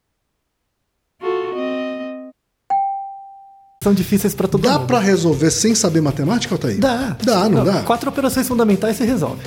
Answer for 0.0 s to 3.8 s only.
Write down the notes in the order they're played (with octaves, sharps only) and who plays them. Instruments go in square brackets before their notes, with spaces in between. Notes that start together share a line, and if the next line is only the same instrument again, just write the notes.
[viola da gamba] F4 F#4 A4
C4 D#5
[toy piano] G5